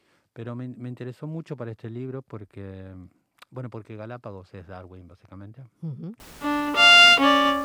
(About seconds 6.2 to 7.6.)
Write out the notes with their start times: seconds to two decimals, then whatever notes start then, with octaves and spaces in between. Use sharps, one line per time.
6.43 D4
6.76 F5
7.19 C#4 D5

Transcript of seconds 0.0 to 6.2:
Pero me, me interesó mucho para este libro porque, bueno, porque Galápagos es Darwin, básicamente. Ujú.